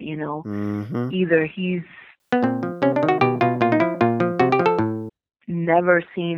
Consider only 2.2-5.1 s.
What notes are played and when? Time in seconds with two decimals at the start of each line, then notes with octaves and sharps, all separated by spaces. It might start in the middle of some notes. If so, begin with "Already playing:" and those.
2.32 B3
2.43 A#2 C4
2.63 F3
2.82 C3 C#4
2.96 D4
3.03 D#3
3.09 F#4
3.21 B2 G4
3.41 B2 F4
3.61 A#2 F4
3.72 D#4
3.80 F3 E4
4.01 A#2 F4
4.20 F3
4.40 C3 F#4
4.52 G4
4.59 F3
4.66 A4
4.79 A2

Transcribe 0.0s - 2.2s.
You know, Mm-hmm. either he's